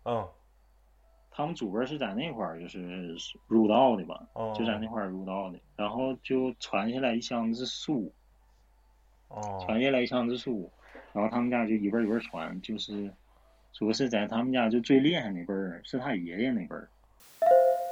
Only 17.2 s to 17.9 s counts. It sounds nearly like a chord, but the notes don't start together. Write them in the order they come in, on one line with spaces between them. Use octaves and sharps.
E5 F5 C5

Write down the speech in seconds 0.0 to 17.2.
嗯。他们祖辈是在那块儿，就是入道的吧，就在那块儿入道的，然后就传下来一箱子书，传下来一箱子书，然后他们家就一辈一辈传，就是说是在他们家就最厉害那辈儿是他爷爷那辈儿，